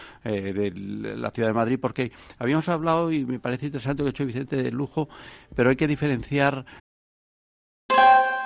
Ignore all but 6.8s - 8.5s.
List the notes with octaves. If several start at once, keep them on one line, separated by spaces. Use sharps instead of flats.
C5 C#5 G5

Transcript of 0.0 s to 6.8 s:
de la ciudad de Madrid, porque habíamos hablado, y me parece interesante lo que ha hecho Vicente del lujo, pero hay que diferenciar